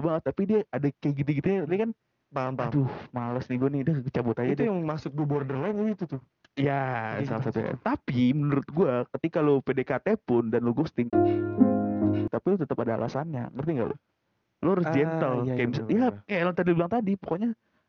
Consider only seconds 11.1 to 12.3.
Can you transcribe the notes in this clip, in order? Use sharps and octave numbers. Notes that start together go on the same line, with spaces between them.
G#2 F4
G#3 C4
G#2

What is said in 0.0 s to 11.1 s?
banget tapi dia ada kayak gitu-gitu dia kan paham paham. aduh males nih gue nih udah cabut aja itu deh yang maksud gue borderline itu tuh. Ya, Gitu. salah satunya. Tapi menurut gua ketika lu PDKT pun dan lu ghosting,